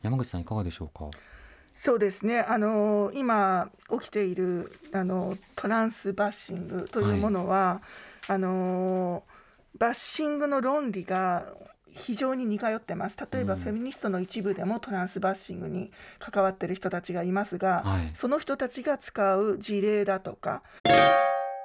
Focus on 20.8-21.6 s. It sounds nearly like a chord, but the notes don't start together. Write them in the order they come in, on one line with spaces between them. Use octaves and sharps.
F5 C#5 D#5 G5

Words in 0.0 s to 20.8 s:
山口さんいかがでしょうか？そうですねあの今起きているあのトランスバッシングというものは、あのバッシングの論理が非常に似通ってます例えば、うんフェミニストの一部でもトランスバッシングに関わってる人たちがいますが、はいその人たちが使う事例だとか